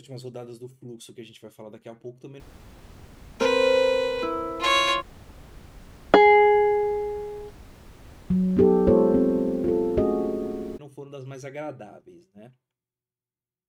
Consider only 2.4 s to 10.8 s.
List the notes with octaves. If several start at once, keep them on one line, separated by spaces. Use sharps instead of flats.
C4 A#4 B4
E4
F4 C#5
G#4
F#3
B3 D#4 G4 A4
G#3 B3 F4 A4 C5 C#5
C4
F4 A4
A3 C#4 F#4 G#4 D#5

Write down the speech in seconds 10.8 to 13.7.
não foram das mais agradáveis, né?